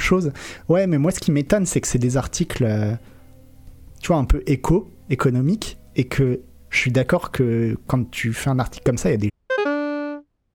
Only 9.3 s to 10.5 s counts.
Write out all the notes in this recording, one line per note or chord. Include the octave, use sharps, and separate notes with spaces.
C5
G#4
D4